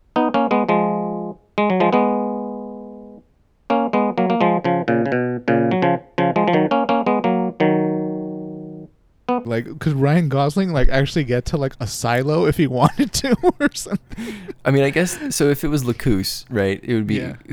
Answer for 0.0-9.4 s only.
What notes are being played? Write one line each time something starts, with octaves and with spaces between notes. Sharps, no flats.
B3 D#4
A#3 C#4
G#3 B3
F3 G#3
G#3
F#3
F3 G#3
G#3 B3
A#3 C#4
G#3 B3
F#3 A#3
A#3
F3 G#3
C#3 F3
A#2 C#3
C#3
B2
A#2 C#3
F#3
C#3 F3
C#3 F3
F3 G#3
F3
D#3 F#3
A#3 C#4
A#3 C#4
G#3 B3
F#3 A#3
D#3 F#3
B3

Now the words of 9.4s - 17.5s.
Like, could Ryan Gosling like actually get to like a silo if he wanted to or something? I mean, I guess so. If it was Lacus, right? It would be Yeah.